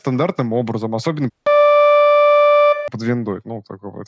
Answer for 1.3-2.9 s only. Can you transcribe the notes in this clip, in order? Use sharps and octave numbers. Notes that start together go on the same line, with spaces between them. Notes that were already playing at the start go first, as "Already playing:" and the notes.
D5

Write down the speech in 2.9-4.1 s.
под виндой. Ну, так, это